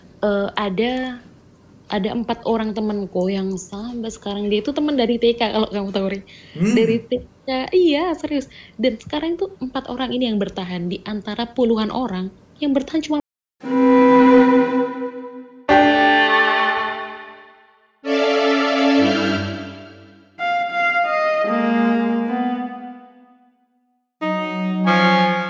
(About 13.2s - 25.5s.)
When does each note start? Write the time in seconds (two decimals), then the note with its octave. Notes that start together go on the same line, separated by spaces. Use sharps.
13.66 C4 B4
15.69 A3 D4 G4 G5
18.02 C#4 A4 D5 E5 F5
18.98 G2 E4 F6 G6
20.39 F5
20.71 F5
21.05 D#5
21.45 G#3 A#3
22.26 B3
24.22 F#3 D#4
24.87 F3 G#5 C#6